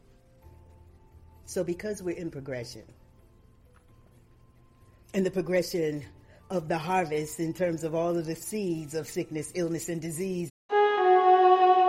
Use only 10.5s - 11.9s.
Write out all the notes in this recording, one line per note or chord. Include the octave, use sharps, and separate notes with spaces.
G#4
F#4